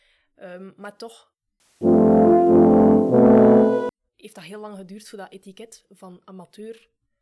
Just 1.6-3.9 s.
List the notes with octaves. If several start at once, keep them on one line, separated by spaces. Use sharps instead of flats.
G2 F3 A3 C4 F4
G2 F3 A3 C4
B2 A3 C4 B4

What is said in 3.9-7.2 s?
heeft dat heel lang geduurd voor dat etiket van amateur